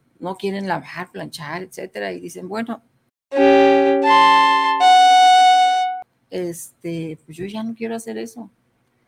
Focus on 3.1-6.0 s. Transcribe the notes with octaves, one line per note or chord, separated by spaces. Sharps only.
C#4 G4
A5 C6
F#5